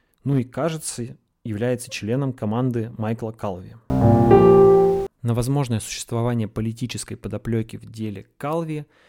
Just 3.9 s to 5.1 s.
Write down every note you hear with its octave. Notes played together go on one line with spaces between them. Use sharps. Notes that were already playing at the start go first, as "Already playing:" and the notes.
Already playing: C2
A#2
F3 G4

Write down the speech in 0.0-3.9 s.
ну и, кажется, является членом команды Майкла Калви.